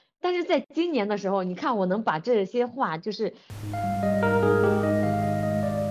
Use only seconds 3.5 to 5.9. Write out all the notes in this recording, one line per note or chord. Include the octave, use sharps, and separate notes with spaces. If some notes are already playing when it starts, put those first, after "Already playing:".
Already playing: G#2
G#2
F5
G3
G3 D#5
G#2 A#4
G#2 G#4
G#3 G4
G#2 D#5
D#3 F5
G#2 D#5
G#3 D#5
G#2 D5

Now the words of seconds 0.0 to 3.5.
但是在今年的时候，你看我能把这些话就是